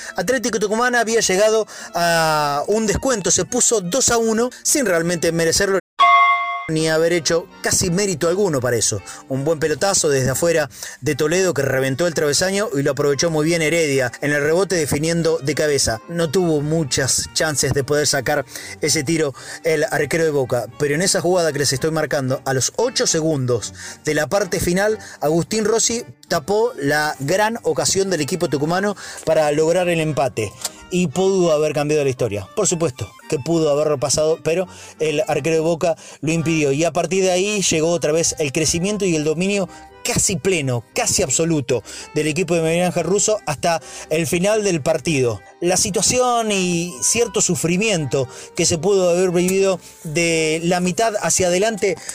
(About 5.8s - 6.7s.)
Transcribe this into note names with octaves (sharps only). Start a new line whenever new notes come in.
F5 G#5 C#6 D#6